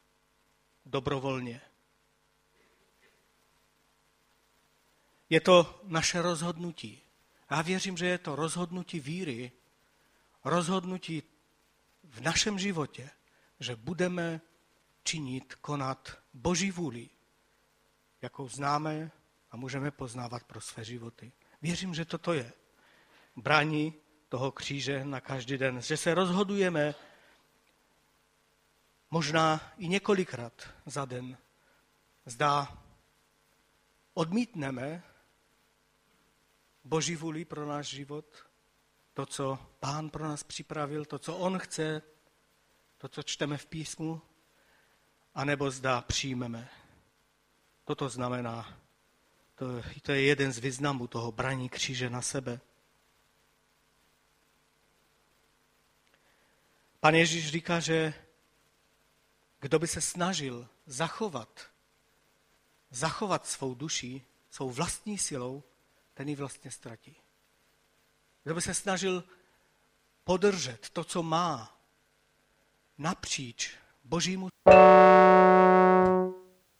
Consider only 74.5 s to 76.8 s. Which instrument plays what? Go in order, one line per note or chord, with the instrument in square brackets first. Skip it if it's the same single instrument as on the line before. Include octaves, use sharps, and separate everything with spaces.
[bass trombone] F#3 [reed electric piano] A4 C#5 F#5 [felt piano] D5 E7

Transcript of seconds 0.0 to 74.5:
dobrovolně. Je to naše rozhodnutí. Já věřím, že je to rozhodnutí víry, rozhodnutí v našem životě, že budeme činit, konat Boží vůli, jakou známe a můžeme poznávat pro své životy. Věřím, že toto je. Brání toho kříže na každý den, že se rozhodujeme možná i několikrát za den. Zdá odmítneme Boží vůli pro náš život, to, co Pán pro nás připravil, to, co On chce, to, co čteme v písmu, anebo zda přijmeme. Toto znamená, to, to je jeden z významů toho braní kříže na sebe. Pan Ježíš říká, že kdo by se snažil zachovat, zachovat svou duši, svou vlastní silou, ten ji vlastně ztratí. Kdo by se snažil podržet to, co má, napříč božímu